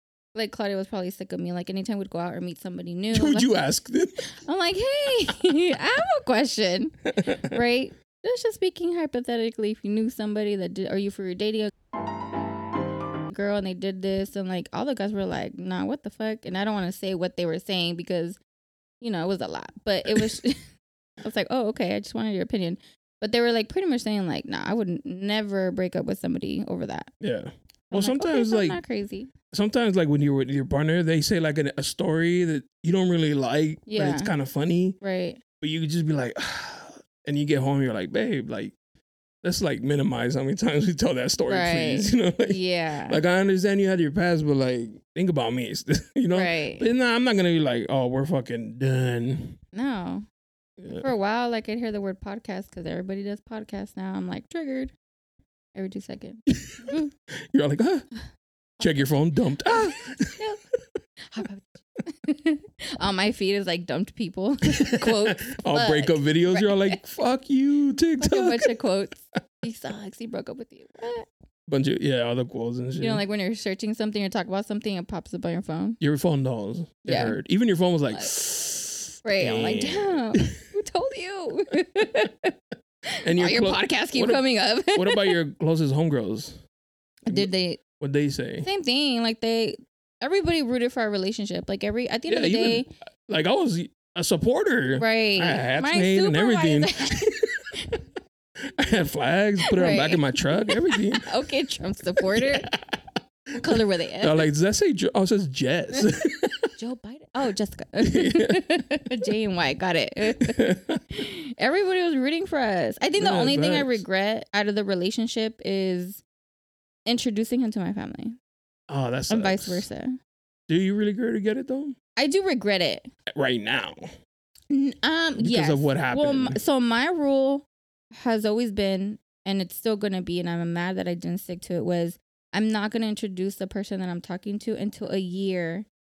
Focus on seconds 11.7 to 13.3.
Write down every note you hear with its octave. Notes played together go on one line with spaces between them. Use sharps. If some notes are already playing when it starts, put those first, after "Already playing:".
G2 E3 A3 C6
A#5
B5
G2 E3 A3
G2 D#3 G3 C4 C6
D6
D#3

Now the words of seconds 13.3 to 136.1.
girl and they did this, and like all the guys were like, nah, what the fuck? And I don't want to say what they were saying because, you know, it was a lot, but it was, I was like, oh, okay, I just wanted your opinion. But they were like pretty much saying like, nah, I would never break up with somebody over that. Yeah. I'm Well, like, sometimes so like not crazy. sometimes like when you're with your partner, they say like an, a story that you don't really like, Yeah. but it's kind of funny. Right. But you could just be like, and you get home, you're like, babe, like let's like minimize how many times we tell that story, Right. please. You know, like, Yeah. like I understand you had your past, but like think about me, you know. right. But nah, I'm not gonna be like, oh, we're fucking done. No. Yeah. For a while, like I'd hear the word podcast because everybody does podcasts now. I'm like triggered every two seconds. You're like, ah. check your phone, dumped. Ah. On my feed is like dumped people quotes. All breakup videos. You're all like, fuck you, Like a TikTok. bunch of quotes. He sucks. He broke up with you. What? Bunch of yeah, other quotes and shit. You know, like when you're searching something or talk about something, it pops up on your phone. your phone knows. It Yeah. heard. Even your phone was like, Right. I'm like, Damn. damn. Who told you? and your your clo- podcasts keep what coming up. what about your closest homegirls? Did they What they say? same thing? Like they, everybody rooted for our relationship. Like every at the end of the day, even- Like I was a supporter. right? I had hats made and everything. I had flags, put it on back Right. of my truck, everything. okay, Trump supporter. What color were they? They're uh, like, does that say? Jo- Oh, it says Jess. Joe Biden. Oh, Jessica. J and Y. Got it. Everybody was rooting for us. I think the Yeah, only thing I regret out of the relationship is introducing him to my family oh, that's and vice versa. Do you really regret to get it though? I do regret it. Right now, Um, because yes. of what happened. Well, so my rule has always been, and it's still gonna be, and I'm mad that I didn't stick to it. Was I'm not gonna introduce the person that I'm talking to until a year